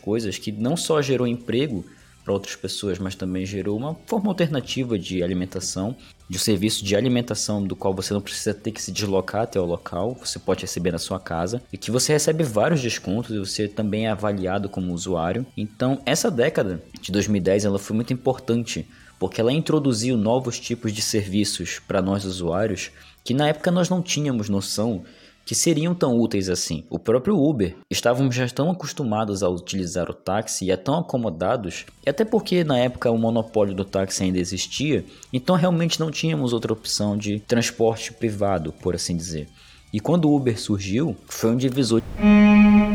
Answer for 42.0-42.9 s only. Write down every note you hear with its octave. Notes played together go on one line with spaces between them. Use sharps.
G#3